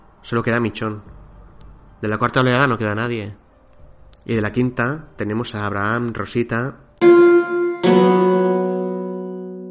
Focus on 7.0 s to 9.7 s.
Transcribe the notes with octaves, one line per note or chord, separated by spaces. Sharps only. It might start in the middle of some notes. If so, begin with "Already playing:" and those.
F4
F#3 B3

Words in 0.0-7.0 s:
solo queda Michon. De la cuarta oleada no queda nadie. Y de la quinta tenemos a Abraham, Rosita,